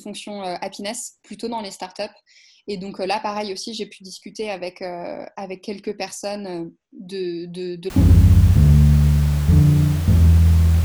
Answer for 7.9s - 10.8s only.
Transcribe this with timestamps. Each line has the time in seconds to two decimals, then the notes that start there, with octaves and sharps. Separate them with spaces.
7.96 G#1 E2 G2 C#4
8.56 D2
9.48 F2 D3
10.08 E2 G#2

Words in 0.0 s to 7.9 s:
fonction happiness, plutôt dans les startups. Et donc là, pareil aussi, j'ai pu discuter avec, avec quelques personnes de, de, de,